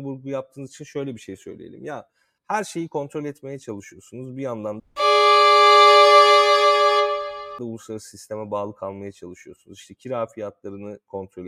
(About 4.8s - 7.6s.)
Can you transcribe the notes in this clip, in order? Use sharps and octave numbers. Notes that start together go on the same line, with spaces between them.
G#4 D5